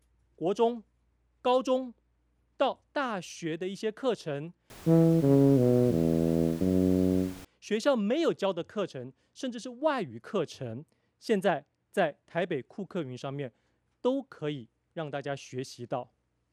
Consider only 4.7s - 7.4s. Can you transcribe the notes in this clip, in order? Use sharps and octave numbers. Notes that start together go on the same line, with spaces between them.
E3
C#3
B2
E2
F#2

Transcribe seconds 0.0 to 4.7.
国中、高中到大学的一些课程，